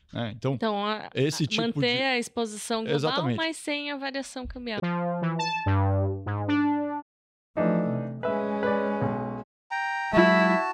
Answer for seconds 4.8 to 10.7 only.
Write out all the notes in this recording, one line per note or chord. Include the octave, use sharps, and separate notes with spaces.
F3
E3
A5
G2
G#2
D4
E3 F3 A3 D4 D#4
C3
G#3 C#4 B4 E5
B4 D5
B1
G5 A#5
F#3 G#3 E4 F#4 A5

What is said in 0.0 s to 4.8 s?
Né? Então, Então, a, Esse tipo manter de- a exposição global, Exatamente. mas sem a variação cambial.